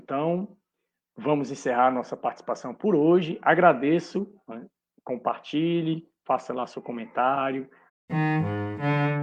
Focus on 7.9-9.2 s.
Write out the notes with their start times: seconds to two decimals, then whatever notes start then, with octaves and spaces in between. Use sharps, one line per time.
8.11 D#3
8.43 G#2
8.81 D3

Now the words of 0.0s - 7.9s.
então vamos encerrar nossa participação por hoje. Agradeço, né? compartilhe, faça lá seu comentário,